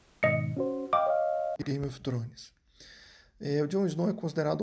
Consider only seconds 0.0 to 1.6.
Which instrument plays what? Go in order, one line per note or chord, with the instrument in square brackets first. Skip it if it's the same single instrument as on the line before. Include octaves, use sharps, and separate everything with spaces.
[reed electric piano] G#2 B2 D#3 [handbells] D#5 C#7
[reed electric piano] C#4 F#4 C5
[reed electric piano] D#5 F5 G5 [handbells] D6
[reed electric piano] C#5 D#5 F5